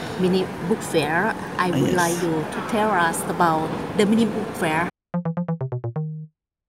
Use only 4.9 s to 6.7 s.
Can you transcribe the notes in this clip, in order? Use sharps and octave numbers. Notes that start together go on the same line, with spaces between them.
F3
E3
F3
E3
C3
B2
A#2
D#3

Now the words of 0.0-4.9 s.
mini book fair. I would Yes. like you to tell us about the mini book fair.